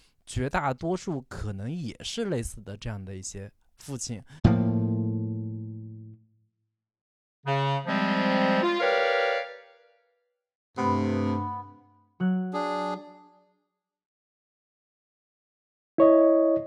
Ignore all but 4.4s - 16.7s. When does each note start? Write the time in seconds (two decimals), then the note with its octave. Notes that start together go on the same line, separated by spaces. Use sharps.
4.44 A2 F3 A#3
7.45 C#3
7.86 C3 F3 G3 G#3 C4
8.62 F4
8.80 G4 A#4 B4 C#5 D5 F5
10.78 G2 C3 A3 B3
12.20 F#3 F#6
12.53 D4 G#4
15.98 E4 C#5 D#5